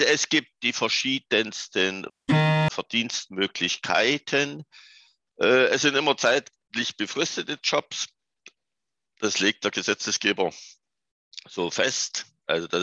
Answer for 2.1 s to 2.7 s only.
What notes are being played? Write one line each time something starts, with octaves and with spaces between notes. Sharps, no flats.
D#3